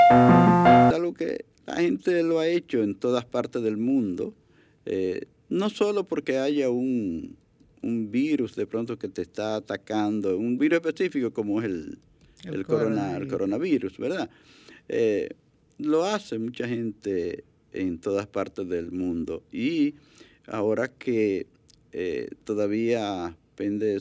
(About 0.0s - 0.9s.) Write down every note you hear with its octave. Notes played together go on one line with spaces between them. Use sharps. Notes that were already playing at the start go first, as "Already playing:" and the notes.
Already playing: F5
B2
F3
F3
B2 F5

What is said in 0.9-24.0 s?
algo que la gente lo ha hecho en todas partes del mundo, eh, no solo porque haya un, un virus de pronto que te está atacando, un virus específico como es el, El el, corona- el coronavirus. coronavirus, ¿verdad? Eh, lo hace mucha gente en todas partes del mundo y ahora que eh, todavía pende